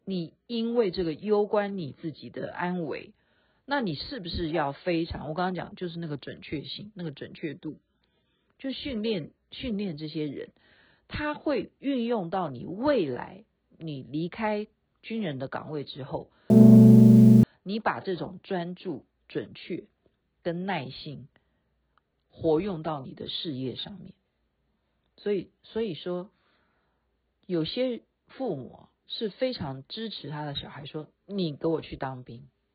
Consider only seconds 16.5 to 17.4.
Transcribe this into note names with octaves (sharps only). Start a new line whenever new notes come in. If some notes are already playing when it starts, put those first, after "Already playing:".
Already playing: B2 G3 A3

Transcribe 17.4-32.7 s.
你把这种专注、准确跟耐性。活用到你的事业上面，所以所以说，有些父母是非常支持他的小孩，说你给我去当兵，